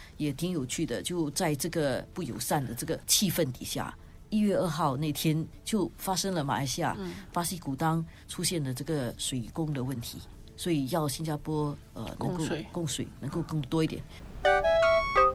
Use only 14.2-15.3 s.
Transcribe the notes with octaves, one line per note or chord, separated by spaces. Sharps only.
G4 D5 F#5
E5 G#5
C#6 D#6 F6
G4 C5 D#6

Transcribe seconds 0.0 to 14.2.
也挺有趣的。就在这个不友善的这个气氛底下，一月二号那天就发生了马来西亚巴西古当出现的这个水供的问题，所以要新加坡呃能够供水能够更多一点，